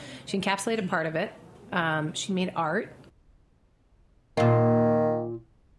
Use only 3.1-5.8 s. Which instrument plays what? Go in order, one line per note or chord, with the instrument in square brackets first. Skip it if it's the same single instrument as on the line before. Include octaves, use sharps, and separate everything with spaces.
[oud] A#2 F4 [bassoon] D#3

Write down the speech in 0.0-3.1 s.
She encapsulated part of it. Um, she made art